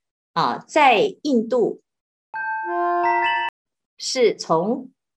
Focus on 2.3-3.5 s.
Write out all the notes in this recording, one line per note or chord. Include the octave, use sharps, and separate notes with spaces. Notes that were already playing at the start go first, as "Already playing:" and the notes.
A5 G6
F4
A#5 B6
A6 E7 F#7